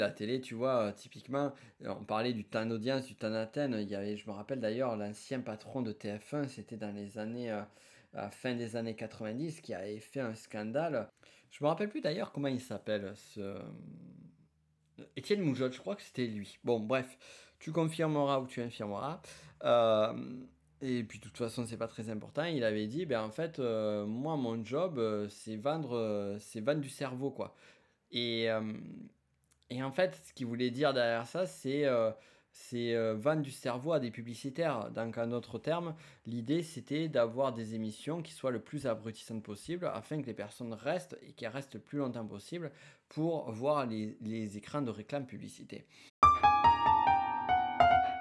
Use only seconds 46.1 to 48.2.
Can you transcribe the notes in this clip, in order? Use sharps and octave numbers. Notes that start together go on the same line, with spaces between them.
D6
G#5
A#5
A5
G5
F#5
F5
F#5